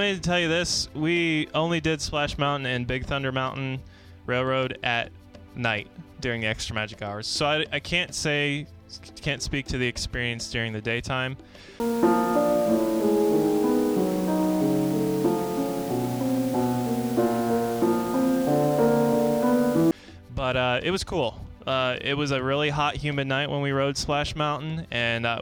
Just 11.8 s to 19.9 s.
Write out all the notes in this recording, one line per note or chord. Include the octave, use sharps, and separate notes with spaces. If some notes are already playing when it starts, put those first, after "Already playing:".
Already playing: A#3
F3
D4
A2
G#3
D#3
B3
F#3
D#4
C#3
A3
F3
C#4
B2
C4
B2
A#3
A#2
A#3
F3
C4
D3
A#3
D3
B3
E3